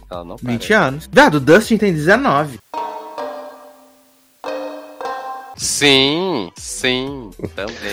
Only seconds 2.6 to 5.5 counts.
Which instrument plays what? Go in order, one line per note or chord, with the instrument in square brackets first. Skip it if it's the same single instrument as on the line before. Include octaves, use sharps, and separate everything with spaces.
[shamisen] A3 D#4
C4 D5
D4 C5 D#5
C4 C5